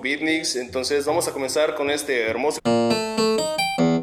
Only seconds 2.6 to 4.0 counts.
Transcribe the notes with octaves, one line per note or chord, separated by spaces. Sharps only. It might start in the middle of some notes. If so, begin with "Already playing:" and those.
A#2
A3
A3
D#4
G5
E2